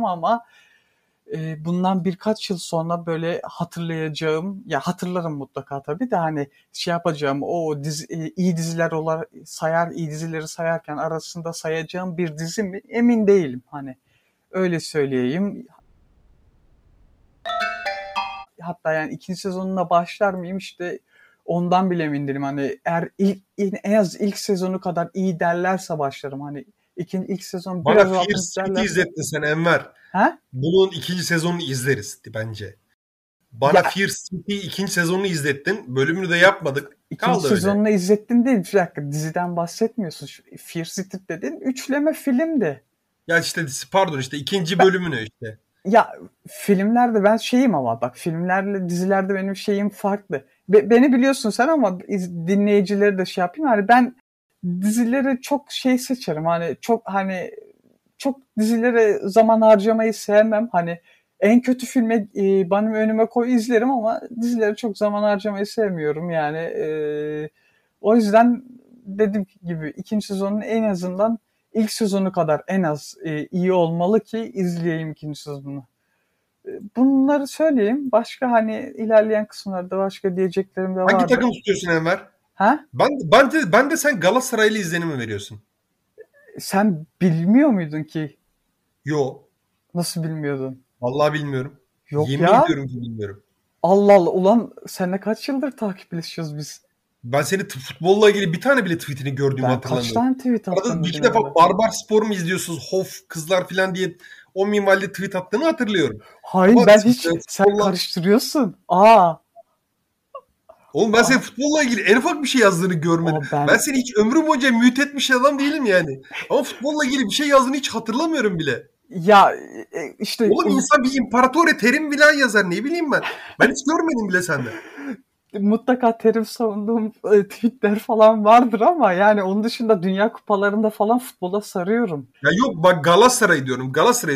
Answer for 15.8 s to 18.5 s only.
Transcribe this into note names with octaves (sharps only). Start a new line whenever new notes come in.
E5 F5 E6
E6 F#6 G6 A6 C#7 E7
D5 G5 A6 B6 D7
G5 A#5 B5 D6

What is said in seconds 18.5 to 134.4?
Hatta yani ikinci sezonuna başlar mıyım? İşte ondan bile emin değilim. Hani eğer ilk en az ilk sezonu kadar iyi derlerse başlarım. Hani İkinci, ilk sezon Bana biraz Fear City izlettin sen Enver. Ha? Bunun ikinci sezonunu izleriz bence. Bana ya, Fear City ikinci sezonunu izlettin. Bölümünü de yapmadık. İkinci Kaldı sezonunu öyle. izlettin değil. Bir dakika diziden bahsetmiyorsun. Fear City dedin. Üçleme filmdi. Ya işte pardon işte ikinci ben, bölümünü işte. Ya filmlerde ben şeyim ama bak filmlerle dizilerde benim şeyim farklı. Be, beni biliyorsun sen ama dinleyicileri de şey yapayım. Yani ben dizileri çok şey seçerim. Hani çok hani çok dizilere zaman harcamayı sevmem. Hani en kötü filme e, benim önüme koy izlerim ama dizileri çok zaman harcamayı sevmiyorum. Yani e, o yüzden dediğim gibi ikinci sezonun en azından ilk sezonu kadar en az e, iyi olmalı ki izleyeyim ikinci sezonunu. Bunları söyleyeyim. Başka hani ilerleyen kısımlarda başka diyeceklerim de var. Hangi takım tutuyorsun Enver? Ha? Ben, ben, de, ben de sen Galatasaraylı izlenimi veriyorsun. Sen bilmiyor muydun ki? Yo. Nasıl bilmiyordun? Vallahi bilmiyorum. Yok Yemin ya. ediyorum ki bilmiyorum. Allah Allah. Ulan seninle kaç yıldır takipleşiyoruz biz? Ben seni futbolla ilgili bir tane bile tweetini gördüğümü Ben hatırlamıyorum. kaç tane tweet attım? Arada bir iki defa barbar spor mu izliyorsunuz? Hof kızlar falan diye o minvalde tweet attığını hatırlıyorum. Hayır Ama ben hiç sen futbolla- karıştırıyorsun. Aa. Oğlum ben senin futbolla ilgili en ufak bir şey yazdığını görmedim. Aa, ben- Ben seni hiç ömrüm boyunca mute etmiş adam değilim yani. Ama futbolla ilgili bir şey yazdığını hiç hatırlamıyorum bile. Ya e, işte Oğlum insan bir imparator terim falan yazar ne bileyim ben. Ben hiç görmedim bile sende. mutlaka terim savunduğum e, tweetler falan vardır ama yani onun dışında dünya kupalarında falan futbola sarıyorum. Ya yok bak Galatasaray diyorum. Galatasaray